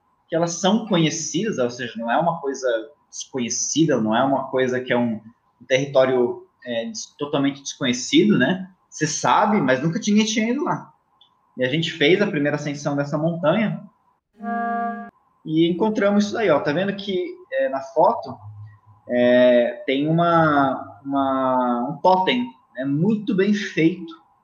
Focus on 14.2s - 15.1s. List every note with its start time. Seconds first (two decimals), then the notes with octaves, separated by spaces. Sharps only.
14.37 G#3 A#3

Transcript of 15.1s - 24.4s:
e encontramos isso aí, ó. Tá vendo que é, na foto é, tem uma, uma, um totem né, muito bem feito